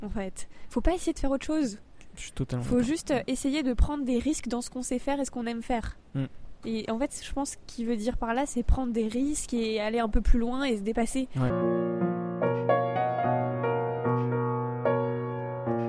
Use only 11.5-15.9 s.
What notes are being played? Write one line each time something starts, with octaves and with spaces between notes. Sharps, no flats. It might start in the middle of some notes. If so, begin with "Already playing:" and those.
Already playing: A#2 F3 C#5
A#2
F3
B2 A#4 C#5
C#5 F5
D#5 F#5
F5
B2 D#5 F#5
A#4
B2 A#4
A#4
B2 A#4 C#5
A#2